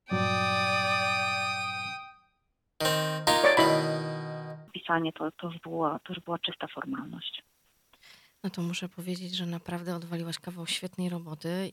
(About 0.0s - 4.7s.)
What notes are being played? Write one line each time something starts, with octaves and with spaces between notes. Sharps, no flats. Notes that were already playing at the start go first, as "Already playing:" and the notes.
G2 A#2 F#3 D5 G5 D#6
D#3 C4
A#3 D#4 F4 A#5
C#5 D5 D6
B2 D#3 E4 B5